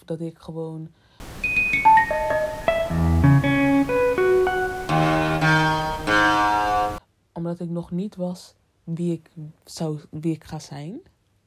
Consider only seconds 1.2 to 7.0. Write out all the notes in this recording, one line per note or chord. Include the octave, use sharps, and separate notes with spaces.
D#7
D#7
C#7
A5
A#6
D#5
D#5
E5
E2
C#3
C#4
B4
F#4
F#5
D#2
D#3
G#2